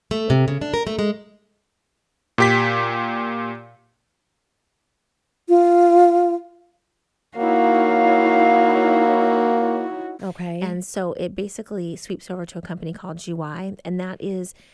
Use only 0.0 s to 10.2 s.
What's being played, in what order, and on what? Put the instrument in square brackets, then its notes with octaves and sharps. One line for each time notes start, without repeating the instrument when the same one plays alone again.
[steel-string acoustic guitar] A3
C3
C#3
D4
A#4
A3
G#3
[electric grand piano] A#2 G4 B6
[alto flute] F4
[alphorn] A#3 [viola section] D#4 E4 C#5 [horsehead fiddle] F#4 [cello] F5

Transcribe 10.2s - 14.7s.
Okay. And so it basically sweeps over to a company called Juwai, and that is